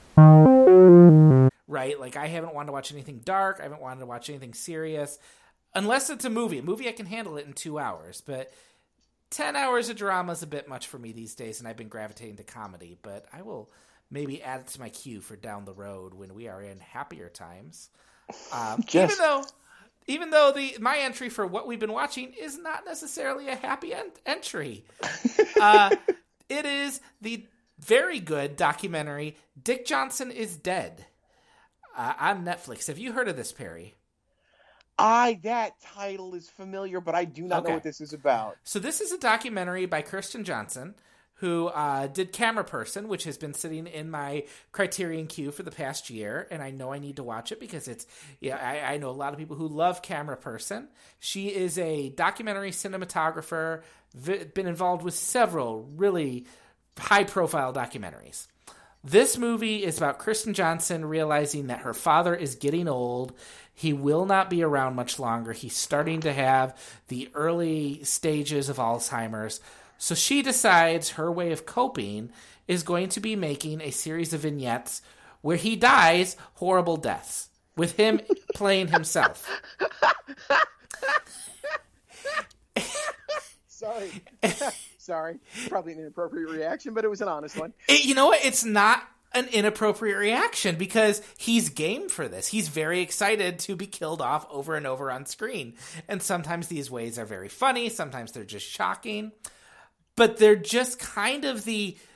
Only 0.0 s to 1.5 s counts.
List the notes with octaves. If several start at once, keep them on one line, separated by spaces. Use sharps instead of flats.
D#3
C4
F#3
F3
D#3
C3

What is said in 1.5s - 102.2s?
right? Like I haven't wanted to watch anything dark. I haven't wanted to watch anything serious, unless it's a movie. A movie I can handle it in two hours, but ten hours of drama is a bit much for me these days, and I've been gravitating to comedy. But I will maybe add it to my queue for down the road when we are in happier times. Um, Even though. Even though the my entry for what we've been watching is not necessarily a happy en- entry, uh, it is the very good documentary "Dick Johnson is Dead." uh, on Netflix. Have you heard of this, Perry? I that title is familiar, but I do not okay. know what this is about. So this is a documentary by Kirsten Johnson, who uh, did Cameraperson, which has been sitting in my Criterion queue for the past year, and I know I need to watch it because it's yeah I, I know a lot of people who love Cameraperson. She is a documentary cinematographer, v- been involved with several really high profile documentaries. This movie is about Kristen Johnson realizing that her father is getting old. He will not be around much longer. He's starting to have the early stages of Alzheimer's. So she decides her way of coping is going to be making a series of vignettes where he dies horrible deaths with him playing himself. Sorry. Sorry. Probably an inappropriate reaction, but it was an honest one. It, you know what? It's not an inappropriate reaction because he's game for this. He's very excited to be killed off over and over on screen. And sometimes these ways are very funny, sometimes they're just shocking. But they're just kind of the